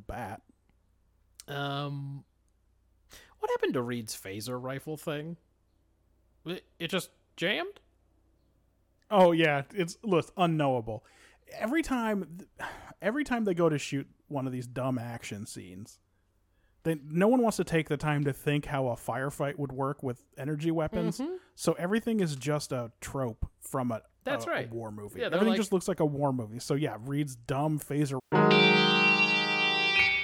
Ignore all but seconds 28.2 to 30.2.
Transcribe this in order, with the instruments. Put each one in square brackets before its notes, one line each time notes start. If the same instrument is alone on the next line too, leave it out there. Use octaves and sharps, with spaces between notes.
[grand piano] D#3 F#3 G#3
[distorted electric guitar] G4
[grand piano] C#7 D#7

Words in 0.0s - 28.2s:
bat. Um, what happened to Reed's phaser rifle thing? It, it just jammed. Oh yeah, it's look unknowable. Every time, every time they go to shoot one of these dumb action scenes, they no one wants to take the time to think how a firefight would work with energy weapons. So everything is just a trope from a That's a- a right. war movie. Yeah, everything like- just looks like a war movie. So yeah, Reed's dumb phaser